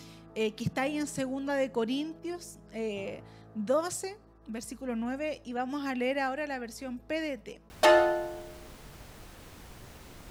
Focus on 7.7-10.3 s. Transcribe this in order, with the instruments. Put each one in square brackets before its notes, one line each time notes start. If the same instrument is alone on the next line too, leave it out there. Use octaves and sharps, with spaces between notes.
[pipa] F4 A4 D#5 F#5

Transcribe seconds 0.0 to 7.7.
eh, que está ahí en 2 de Corintios 12, eh, versículo 9, y vamos a leer ahora la versión PDT.